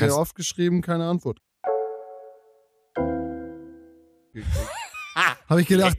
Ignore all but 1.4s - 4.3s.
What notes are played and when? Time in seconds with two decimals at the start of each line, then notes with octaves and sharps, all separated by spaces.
1.64 A4 C#5 F5 F#5
2.95 D#2 C4 E4 B4 F5 G6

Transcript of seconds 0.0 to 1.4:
dir oft geschrieben, keine Antwort